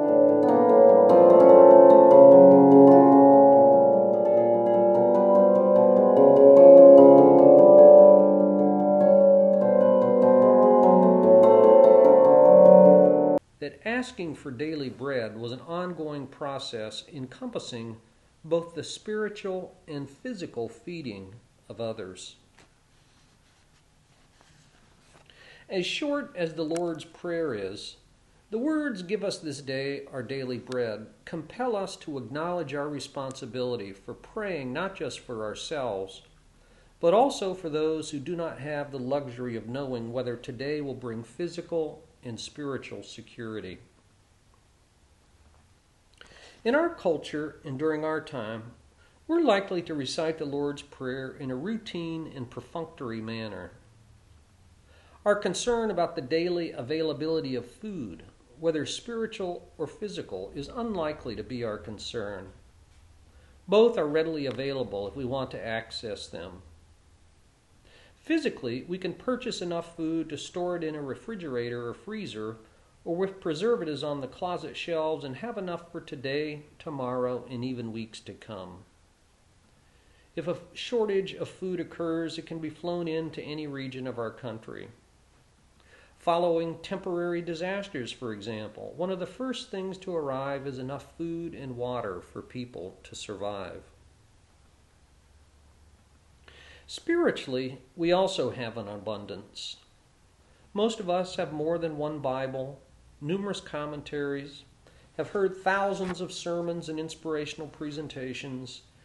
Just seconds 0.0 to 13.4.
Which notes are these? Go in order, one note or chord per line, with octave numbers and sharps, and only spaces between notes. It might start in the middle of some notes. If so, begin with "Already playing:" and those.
Already playing: D3 E3 D4 G4
A2
A2
B3
E3 A#3
A2
G3
F3 C4
A3
C#4
A3
A3
A3
C#3
F#3
C#3
C#3
C#3 F4 F#4
C#3
A3
A#2
G3
G3
G3 G#4
A4
A#2 G#4
G3
G#4
G3 A4
B2 A#4
G3 B4
G3 C5
G3
B2
G#3
C#3
C#3
F3 C#5
G#3
C#3
D3
D3
G3
D3 C#5
G3
G3
G3
D3
G3
G3 C#5
G3
G3
C#5
B2 C5
B2 B4
B2 C5
B2 C5
G#3
G#3
F#3
A3
A2
A3 C5
A2
A3
D3 A#4
D3
F#3
F#3
D3
F#3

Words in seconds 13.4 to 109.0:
that asking for daily bread was an ongoing process encompassing both the spiritual and physical feeding of others. As short as the Lord's Prayer is, the words, Give us this day our daily bread, compel us to acknowledge our responsibility for praying not just for ourselves, but also for those who do not have the luxury of knowing whether today will bring physical and spiritual security. In our culture and during our time, we're likely to recite the Lord's Prayer in a routine and perfunctory manner. Our concern about the daily availability of food, whether spiritual or physical, is unlikely to be our concern. Both are readily available if we want to access them. Physically, we can purchase enough food to store it in a refrigerator or freezer, or with preservatives on the closet shelves, and have enough for today, tomorrow, and even weeks to come. If a shortage of food occurs, it can be flown into any region of our country. Following temporary disasters, for example, one of the first things to arrive is enough food and water for people to survive. Spiritually, we also have an abundance. Most of us have more than one Bible, numerous commentaries, have heard thousands of sermons and inspirational presentations,